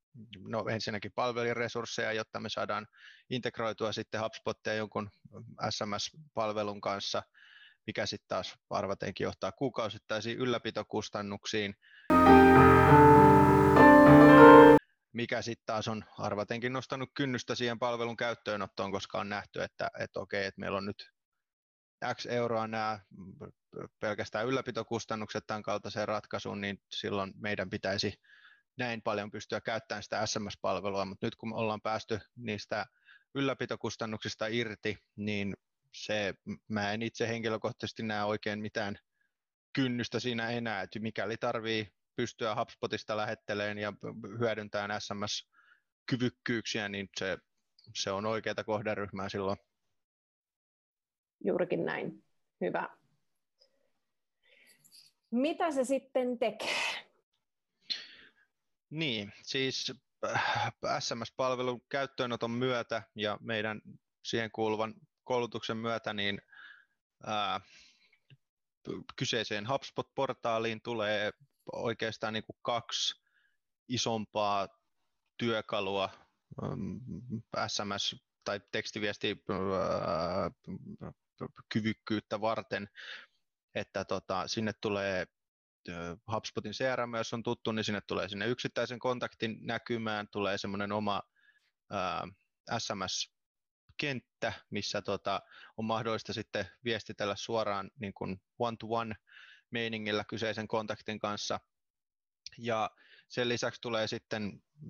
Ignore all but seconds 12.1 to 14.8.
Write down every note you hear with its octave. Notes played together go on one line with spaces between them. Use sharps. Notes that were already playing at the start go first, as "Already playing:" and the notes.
Already playing: F2 F3 D#4 D#5
F2 G4 G5
F1
D3
G3
G3
C4 D4 D5
D2
D5
C5
D3 A#4
C5
C5